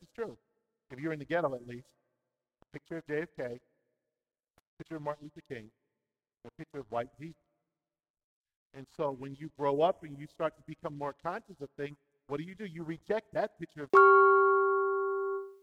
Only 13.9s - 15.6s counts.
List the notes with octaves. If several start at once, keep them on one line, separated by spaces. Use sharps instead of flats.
G4 C#6 F6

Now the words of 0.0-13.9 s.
is true. If you're in the ghetto at least, a picture of JFK, a picture of Martin Luther King, a picture of white Jesus. And so when you grow up and you start to become more conscious of things, what do you do? You reject that picture of